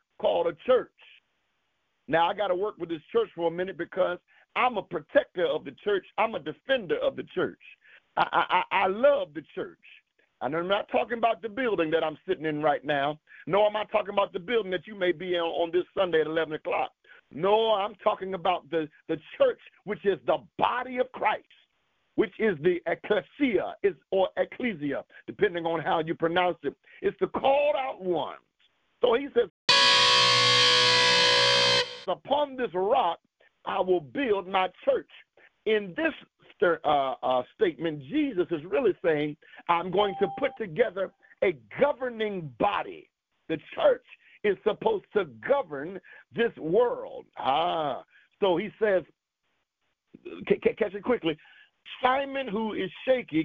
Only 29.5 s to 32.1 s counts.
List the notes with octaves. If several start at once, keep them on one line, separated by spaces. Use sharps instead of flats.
B4 C#5